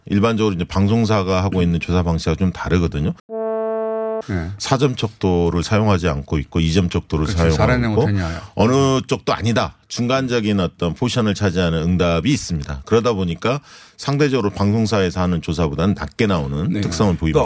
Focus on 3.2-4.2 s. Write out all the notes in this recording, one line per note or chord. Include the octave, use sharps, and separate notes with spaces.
A3